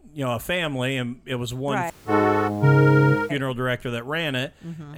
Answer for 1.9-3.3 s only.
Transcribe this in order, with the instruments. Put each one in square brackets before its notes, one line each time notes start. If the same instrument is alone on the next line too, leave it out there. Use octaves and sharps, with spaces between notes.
[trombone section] G#2 [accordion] G#3 F#4 A4
[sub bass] C#3 [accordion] A#4